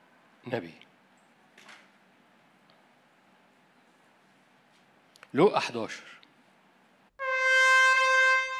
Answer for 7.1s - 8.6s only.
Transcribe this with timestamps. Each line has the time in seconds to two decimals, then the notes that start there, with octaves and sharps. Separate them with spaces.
7.22 C5
7.95 C5